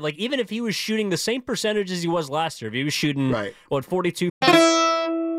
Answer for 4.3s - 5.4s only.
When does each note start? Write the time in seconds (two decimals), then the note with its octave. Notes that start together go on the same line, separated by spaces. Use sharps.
4.42 C4
4.47 F4
4.53 E4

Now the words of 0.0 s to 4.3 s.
like even if he was shooting the same percentage as he was last year, if he was shooting Right. what 42,